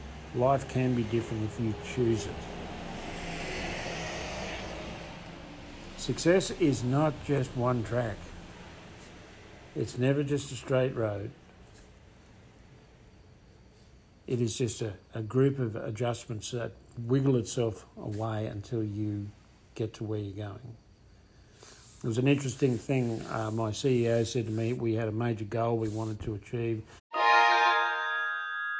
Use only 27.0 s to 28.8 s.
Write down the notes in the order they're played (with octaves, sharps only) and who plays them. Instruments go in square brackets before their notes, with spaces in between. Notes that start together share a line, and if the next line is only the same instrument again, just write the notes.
[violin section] F4 A#4 D#5 G#5 [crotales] D#6
[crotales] F6
G6
G#6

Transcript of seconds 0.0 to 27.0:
life can be different if you choose it. Success is not just one track. It's never just a straight road. It is just a, a group of adjustments that wiggle itself away until you get to where you're going. It was an interesting thing. Uh, my CEO said to me, we had a major goal we wanted to achieve,